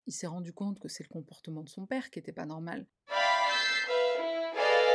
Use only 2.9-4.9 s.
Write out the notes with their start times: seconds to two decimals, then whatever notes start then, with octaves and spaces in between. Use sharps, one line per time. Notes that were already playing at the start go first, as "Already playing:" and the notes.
3.11 D5 E5 F5 G5 B5 C6
3.46 E6 G6 A6 B6 C7
3.87 B4 E5 F5
4.20 E4
4.55 G#4 A4 B4 D5 D#5 F5